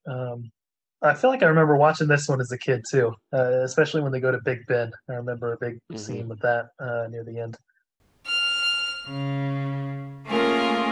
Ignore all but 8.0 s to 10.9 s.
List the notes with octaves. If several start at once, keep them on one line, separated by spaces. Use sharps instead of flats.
F6
C#3
A3 A#3 C#4 F4 G#4 A#4